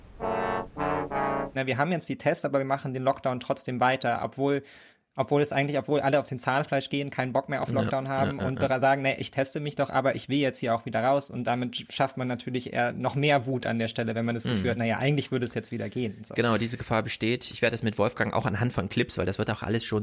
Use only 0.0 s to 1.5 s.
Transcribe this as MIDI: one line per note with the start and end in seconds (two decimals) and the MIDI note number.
0.21 0.60 42
0.21 0.60 46
0.21 0.60 49
0.21 0.60 57
0.77 1.02 42
0.77 1.02 50
1.11 1.44 49
1.11 1.44 55
1.11 1.44 57
1.11 1.44 61
1.11 1.44 63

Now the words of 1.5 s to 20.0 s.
na, wir haben jetzt die Tests, aber wir machen den Lockdown trotzdem weiter, obwohl obwohl es eigentlich, obwohl alle auf den Zahnfleisch gehen, keinen Bock mehr auf Lockdown ja, haben ja, und ja. sagen, nee, ich teste mich doch, aber ich will jetzt hier auch wieder raus. Und damit schafft man natürlich eher noch mehr Wut an der Stelle, wenn man das Gefühl mhm. hat, naja, eigentlich würde es jetzt wieder gehen. So. Genau, diese Gefahr besteht. Ich werde das mit Wolfgang auch anhand von Clips, weil das wird auch alles schon